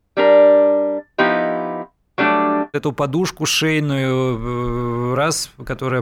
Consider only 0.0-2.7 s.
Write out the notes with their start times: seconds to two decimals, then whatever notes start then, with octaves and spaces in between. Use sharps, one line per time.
0.17 G3 D4 A#4
1.18 F3 B3 D#4 E4 G4
2.18 F#3 G3 A3 D4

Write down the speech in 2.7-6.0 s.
эту подушку шейную, э, раз, которая